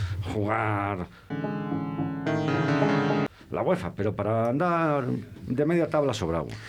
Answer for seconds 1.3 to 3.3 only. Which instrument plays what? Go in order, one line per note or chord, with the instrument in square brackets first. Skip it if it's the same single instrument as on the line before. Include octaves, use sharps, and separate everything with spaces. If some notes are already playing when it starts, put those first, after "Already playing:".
Already playing: [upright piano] A1 G#3 [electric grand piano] D3
[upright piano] G#3
A1
A1
[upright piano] A2 [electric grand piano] D#3
[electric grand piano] C#3
[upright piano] A1
[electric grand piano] D3
[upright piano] G#3
[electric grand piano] C#3
[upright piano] G#3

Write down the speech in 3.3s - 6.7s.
la UEFA, pero para andar de media tabla sobrado,